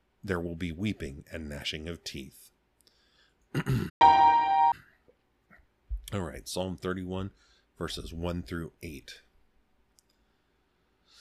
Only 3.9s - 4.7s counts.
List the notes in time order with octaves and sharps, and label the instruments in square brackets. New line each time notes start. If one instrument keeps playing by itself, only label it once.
[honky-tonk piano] G5 A#5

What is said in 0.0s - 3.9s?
there will be weeping and gnashing of teeth.